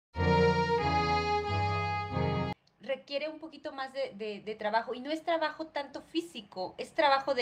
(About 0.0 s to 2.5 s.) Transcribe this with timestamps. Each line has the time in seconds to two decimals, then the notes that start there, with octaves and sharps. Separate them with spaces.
0.16 F2 D3 F#3 A#4
0.81 E2 C#3 E3 G#4
1.46 G2 E3 G#4
2.12 F2 C3 D#3 F#3 G#4